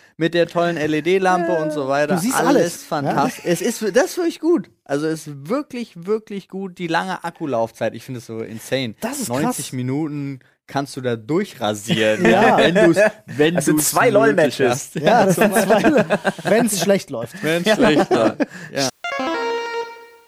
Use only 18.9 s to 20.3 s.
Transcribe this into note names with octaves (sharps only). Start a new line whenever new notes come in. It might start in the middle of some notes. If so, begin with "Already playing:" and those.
F5
C#5
C4
E4
A#4